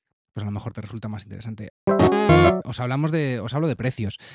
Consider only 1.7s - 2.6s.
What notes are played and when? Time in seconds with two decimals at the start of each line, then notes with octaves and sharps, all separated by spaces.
1.87 G3 C5 E5
1.99 F#2 A2 D#3 C#4 F#4
2.12 G#3
2.29 F2 D#3 F4 C#6
2.45 F#3 D5 E5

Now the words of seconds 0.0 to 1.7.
pues a lo mejor te resulta más interesante.